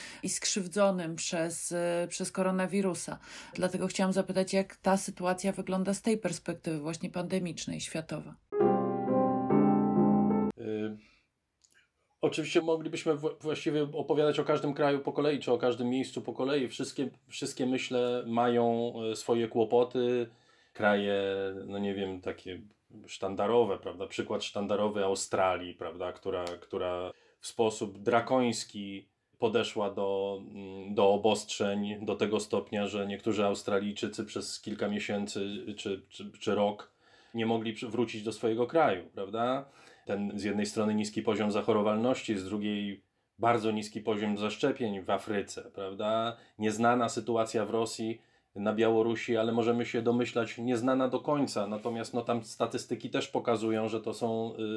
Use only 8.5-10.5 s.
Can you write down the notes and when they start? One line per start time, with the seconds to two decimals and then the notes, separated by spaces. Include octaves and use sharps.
8.52 G#4
8.59 B2 G3 C4 F4 G4
9.05 B2 G3 C4
9.50 F2 D3 F3 G#3 G4 A4
9.95 F2 D3 F3 G#3
10.30 A4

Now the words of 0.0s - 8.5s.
i skrzywdzonym przez, e, przez koronawirusa. Dlatego chciałam zapytać, jak ta sytuacja wygląda z tej perspektywy właśnie pandemicznej, światowa.